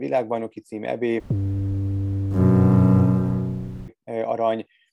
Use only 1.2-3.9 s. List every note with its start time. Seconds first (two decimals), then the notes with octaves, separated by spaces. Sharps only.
1.30 G2
2.33 F#2 B2